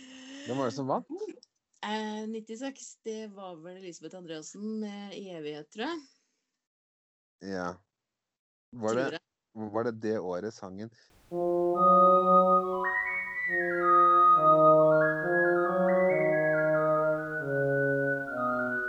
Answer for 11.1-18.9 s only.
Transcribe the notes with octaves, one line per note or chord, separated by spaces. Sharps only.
F3
F#3 D#6
F#3
C#6
B5
A#6
B6
C#7
B6
F3 A#6
G#6
F6
D#6
D#3
C#6
F6
G#6
F3
G#6
F6
D#6
F#3 C#6
B6
D#3 C#7
B6
G#6
G#6
F6
D#6
F6
F#6
C#3 F#6
B2 F6
D#6
F6
F#6